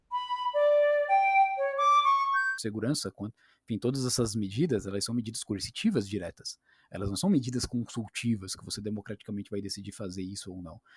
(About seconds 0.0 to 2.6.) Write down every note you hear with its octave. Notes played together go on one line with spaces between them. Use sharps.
B5
D5
G5
C#5
D6
C#6
G6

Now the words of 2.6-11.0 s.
segurança quanto, enfim, todas essas medidas, elas são medidas coercitivas diretas. Elas não são medidas consultivas que você democraticamente vai decidir fazer isso ou não.